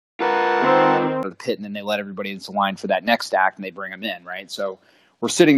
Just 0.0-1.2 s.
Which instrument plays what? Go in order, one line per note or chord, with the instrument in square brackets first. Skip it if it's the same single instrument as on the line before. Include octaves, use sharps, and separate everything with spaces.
[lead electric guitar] F4 B4 [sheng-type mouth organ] A#4 F#5 A5
[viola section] D#3 C4